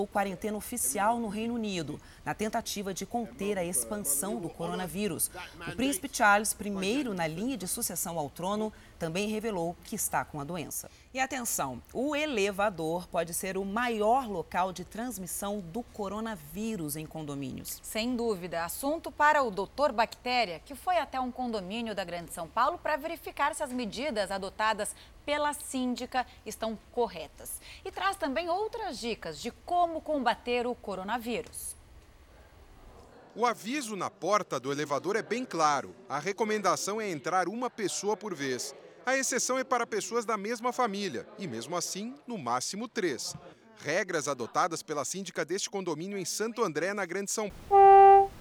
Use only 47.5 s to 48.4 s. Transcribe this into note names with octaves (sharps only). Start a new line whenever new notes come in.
G4